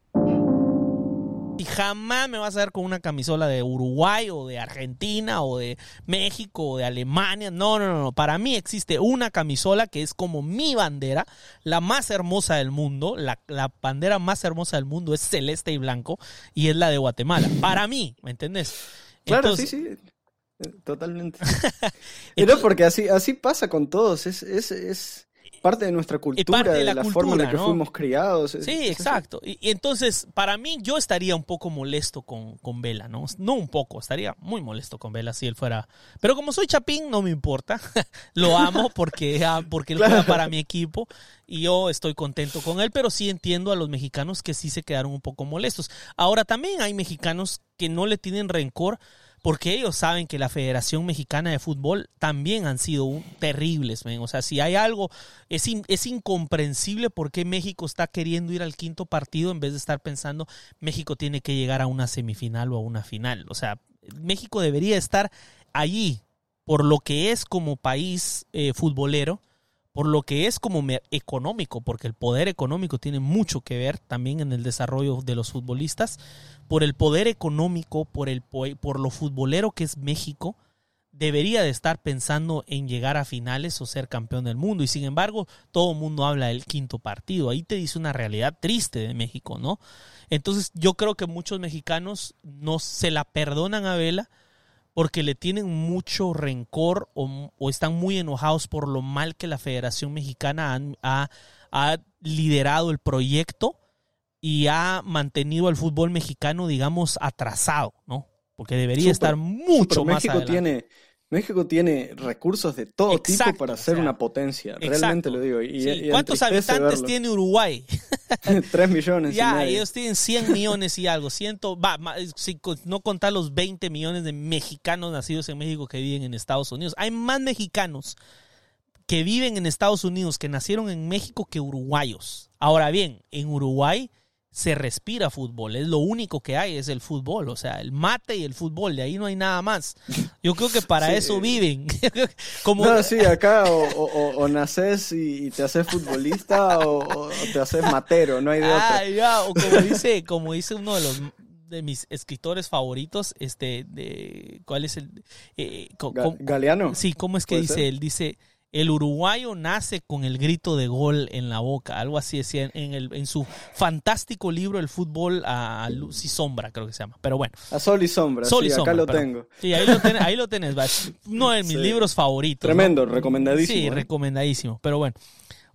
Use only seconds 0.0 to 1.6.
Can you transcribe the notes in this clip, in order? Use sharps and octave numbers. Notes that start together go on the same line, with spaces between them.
A#1 G#2 D#3 D4
C4
C#4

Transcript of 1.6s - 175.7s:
y jamás me vas a ver con una camisola de Uruguay o de Argentina o de México o de Alemania. No, no, no, no. Para mí existe una camisola que es como mi bandera, la más hermosa del mundo. La, la bandera más hermosa del mundo es celeste y blanco y es la de Guatemala. Para mí, ¿me entendés? Claro, sí, sí. Totalmente. Pero porque así, así pasa con todos, es, es, es parte de nuestra cultura, de, la, forma en la que fuimos criados. Sí, exacto. Y, entonces, para mí, yo estaría un poco molesto con, con Vela, ¿no? No un poco, estaría muy molesto con Vela si él fuera. Pero como soy Chapín, no me importa. Lo amo porque, ah, porque él juega para mi equipo y yo estoy contento con él, pero sí entiendo a los mexicanos que sí se quedaron un poco molestos. Ahora, también hay mexicanos que no le tienen rencor porque ellos saben que la Federación Mexicana de Fútbol también han sido terribles. O sea, si hay algo, es, es incomprensible por qué México está queriendo ir al quinto partido en vez de estar pensando México tiene que llegar a una semifinal o a una final. O sea, México debería estar allí por lo que es como país eh, futbolero por lo que es como económico, porque el poder económico tiene mucho que ver también en el desarrollo de los futbolistas, por el poder económico, por, el, por lo futbolero que es México, debería de estar pensando en llegar a finales o ser campeón del mundo. Y sin embargo, todo el mundo habla del quinto partido. Ahí te dice una realidad triste de México, ¿no? Entonces yo creo que muchos mexicanos no se la perdonan a Vela porque le tienen mucho rencor o, están muy enojados por lo mal que la Federación Mexicana ha, liderado el proyecto y ha mantenido al fútbol mexicano, digamos, atrasado, ¿no? Porque debería estar mucho más México tiene México tiene recursos de todo tipo para ser una potencia, realmente lo digo. Y, ¿Cuántos habitantes tiene Uruguay? Tres millones. Ya, ellos tienen 100 millones y algo, ciento, va, si no contar los 20 millones de mexicanos nacidos en México que viven en Estados Unidos. Hay más mexicanos que viven en Estados Unidos que nacieron en México que uruguayos. Ahora bien, en Uruguay se respira fútbol. Es lo único que hay, es el fútbol. O sea, el mate y el fútbol. De ahí no hay nada más. Yo creo que para eso viven. Como... No, sí, acá o, naces y, te haces futbolista o, te haces matero. No hay de ah, Ya, o como dice, como dice uno de los de mis escritores favoritos, este, de, ¿cuál es el? Eh, Galeano. Sí, ¿cómo es que dice él? Dice, el uruguayo nace con el grito de gol en la boca, algo así decía en, el, en su fantástico libro El fútbol a luz y sombra, creo que se llama. Pero bueno. A sol y sombra, sol y acá lo tengo. Sí, ahí lo, tenés, ahí lo tenés, uno de mis libros favoritos. Tremendo, recomendadísimo. Sí, ¿eh? recomendadísimo, pero bueno.